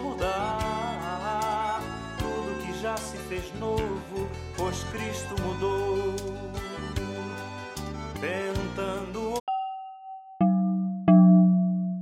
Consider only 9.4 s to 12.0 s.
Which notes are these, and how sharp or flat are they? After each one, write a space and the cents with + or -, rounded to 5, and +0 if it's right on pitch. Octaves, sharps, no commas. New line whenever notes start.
G5 -40
F#3 +30
F#3 -25